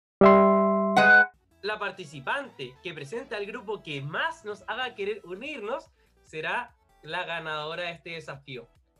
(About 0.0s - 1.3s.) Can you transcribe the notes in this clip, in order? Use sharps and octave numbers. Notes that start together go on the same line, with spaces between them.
G3 E5 C6
G#3 B4 F#5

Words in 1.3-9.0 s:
La participante que presente al grupo que más nos haga querer unirnos será la ganadora de este desafío.